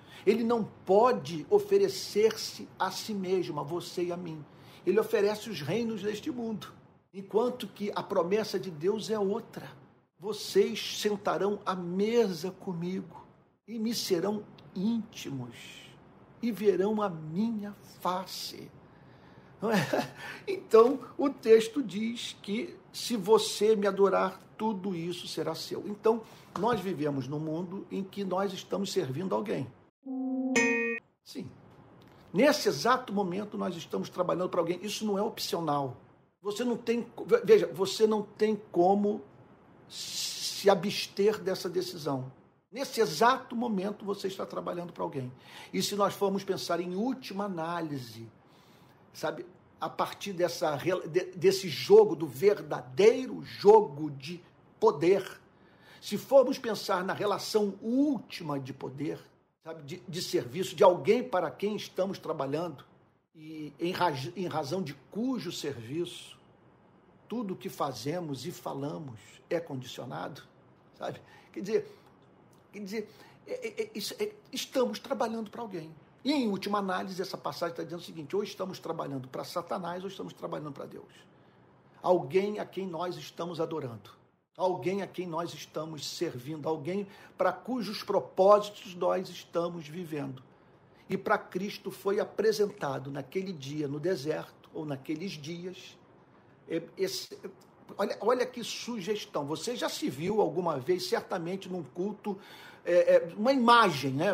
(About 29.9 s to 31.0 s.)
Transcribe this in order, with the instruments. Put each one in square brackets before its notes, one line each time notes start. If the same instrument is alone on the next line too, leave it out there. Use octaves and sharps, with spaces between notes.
[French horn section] B3 C4
[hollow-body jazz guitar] A#3 [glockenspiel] A#6 C#7 D#7